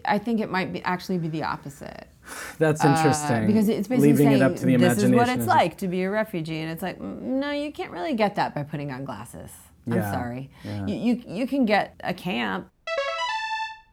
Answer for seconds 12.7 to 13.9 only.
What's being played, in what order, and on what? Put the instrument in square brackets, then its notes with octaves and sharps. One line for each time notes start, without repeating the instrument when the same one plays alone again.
[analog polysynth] E5
C#5
E5
B5
A5